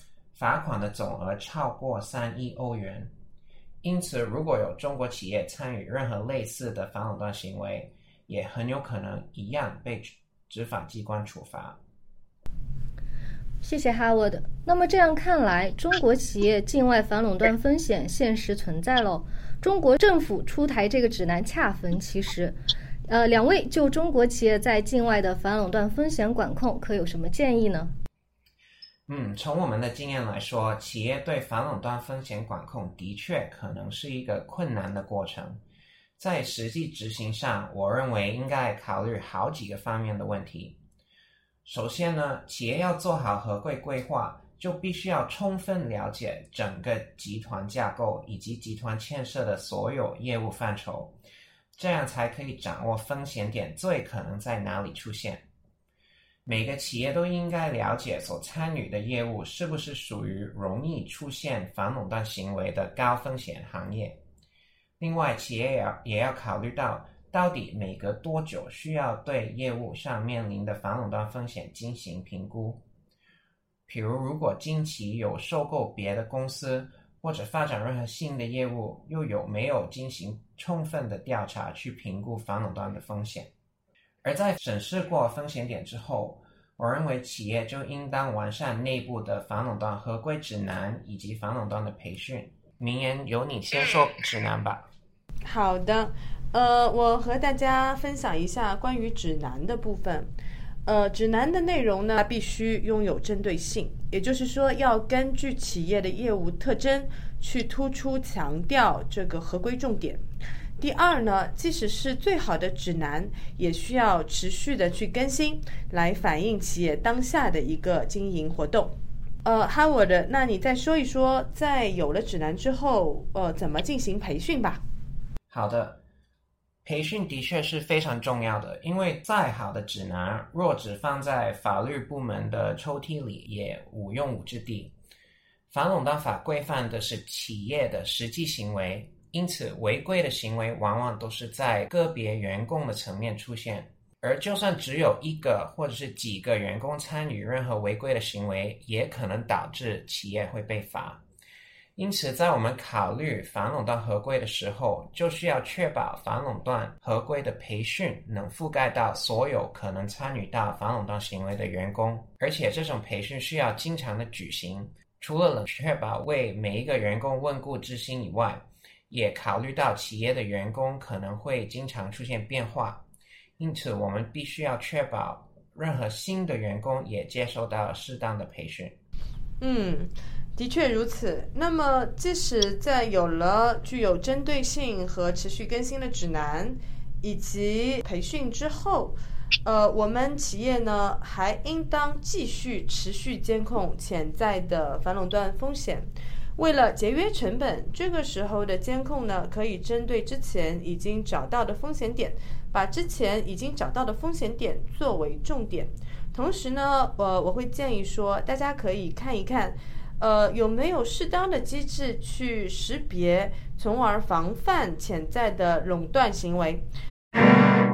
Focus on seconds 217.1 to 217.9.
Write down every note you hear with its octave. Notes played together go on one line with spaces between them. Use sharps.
B2 D3 G3 A3 A#3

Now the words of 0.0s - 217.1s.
罚款的总额超过三亿欧元。因此，如果有中国企业参与任何类似的反垄断行为，也很有可能一样被。执法机关处罚。谢谢 Howard。那么这样看来，中国企业境外反垄断风险现实存在喽。中国政府出台这个指南恰逢其时。呃，两位就中国企业在境外的反垄断风险管控，可有什么建议呢？嗯，从我们的经验来说，企业对反垄断风险管控的确可能是一个困难的过程。在实际执行上，我认为应该考虑好几个方面的问题。首先呢，企业要做好合规规划，就必须要充分了解整个集团架构以及集团牵涉的所有业务范畴，这样才可以掌握风险点最可能在哪里出现。每个企业都应该了解所参与的业务是不是属于容易出现反垄断行为的高风险行业。另外，企业也要也要考虑到，到底每隔多久需要对业务上面临的反垄断风险进行评估。比如，如果近期有收购别的公司，或者发展任何新的业务，又有没有进行充分的调查去评估反垄断的风险？而在审视过风险点之后，我认为企业就应当完善内部的反垄断合规指南以及反垄断的培训。名言由你先说指南吧。好的，呃，我和大家分享一下关于指南的部分。呃，指南的内容呢，必须拥有针对性，也就是说，要根据企业的业务特征去突出强调这个合规重点。第二呢，即使是最好的指南，也需要持续的去更新，来反映企业当下的一个经营活动。呃，Howard，那你再说一说，在有了指南之后，呃，怎么进行培训吧？好的，培训的确是非常重要的，因为再好的指南，若只放在法律部门的抽屉里，也无用武之地。反垄断法规范的是企业的实际行为，因此违规的行为往往都是在个别员工的层面出现，而就算只有一个或者是几个员工参与任何违规的行为，也可能导致企业会被罚。因此，在我们考虑反垄断合规的时候，就需要确保反垄断合规的培训能覆盖到所有可能参与到反垄断行为的员工，而且这种培训需要经常的举行。除了能确保为每一个员工问故知新以外，也考虑到企业的员工可能会经常出现变化，因此我们必须要确保任何新的员工也接受到适当的培训。嗯。的确如此。那么，即使在有了具有针对性和持续更新的指南以及培训之后，呃，我们企业呢还应当继续持续监控潜在的反垄断风险。为了节约成本，这个时候的监控呢，可以针对之前已经找到的风险点，把之前已经找到的风险点作为重点。同时呢，呃，我会建议说，大家可以看一看。呃，有没有适当的机制去识别，从而防范潜在的垄断行为？